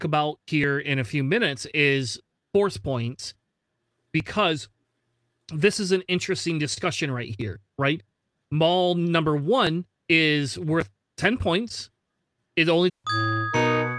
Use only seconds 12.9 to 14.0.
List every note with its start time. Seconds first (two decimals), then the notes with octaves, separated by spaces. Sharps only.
13.07 A2 D#6 G#6
13.54 B2 D#4 A#4 C#7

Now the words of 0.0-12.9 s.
about here in a few minutes is force points because this is an interesting discussion right here right? Maul number one is worth 10 points. It only